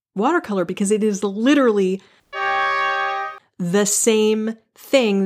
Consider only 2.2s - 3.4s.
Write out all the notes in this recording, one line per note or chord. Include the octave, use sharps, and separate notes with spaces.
G4 C#5 D#5 G5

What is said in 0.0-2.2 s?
watercolor because it is literally